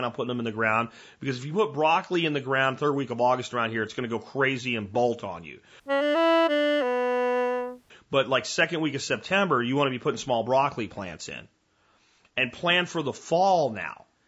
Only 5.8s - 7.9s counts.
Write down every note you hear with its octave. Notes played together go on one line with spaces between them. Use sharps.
C#4
D4
E4
D4
B3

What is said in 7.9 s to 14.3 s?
But like second week of September, you want to be putting small broccoli plants in and plan for the fall now.